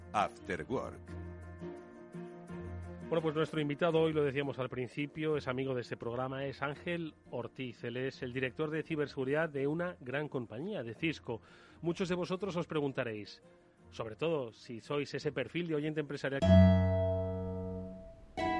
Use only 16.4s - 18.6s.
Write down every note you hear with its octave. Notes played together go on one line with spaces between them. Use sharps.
F#2 E5
E4 E5 F#5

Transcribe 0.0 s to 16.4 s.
After Work. Bueno, pues nuestro invitado hoy, lo decíamos al principio, es amigo de este programa, es Ángel Ortiz. Él es el director de ciberseguridad de una gran compañía, de Cisco. Muchos de vosotros os preguntaréis, sobre todo si sois ese perfil de oyente empresarial